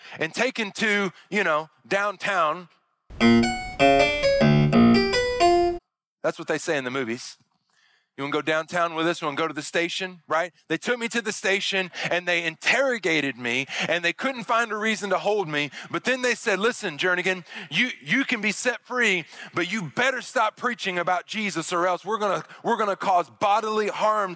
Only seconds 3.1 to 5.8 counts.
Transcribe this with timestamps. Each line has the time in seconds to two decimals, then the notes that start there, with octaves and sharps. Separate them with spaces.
3.21 A#2
3.43 F#5
3.80 C#3
4.00 D4
4.23 C#5
4.41 D2
4.73 A#1
4.94 G4
5.13 B4
5.40 F4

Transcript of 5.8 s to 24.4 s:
that's what they say in the movies. You want to go downtown with us? You want to go to the station, right? They took me to the station and they interrogated me and they couldn't find a reason to hold me. But then they said, listen, Jernigan, you, you can be set free, but you better stop preaching about Jesus or else we're going to, we're going to cause bodily harm